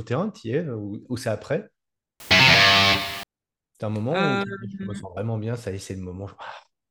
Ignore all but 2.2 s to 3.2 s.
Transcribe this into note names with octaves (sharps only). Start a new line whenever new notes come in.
F#2
C3
E2
G2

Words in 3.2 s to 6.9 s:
C'est un moment où euh, je me sens vraiment bien, ça y est, c'est le moment, ah,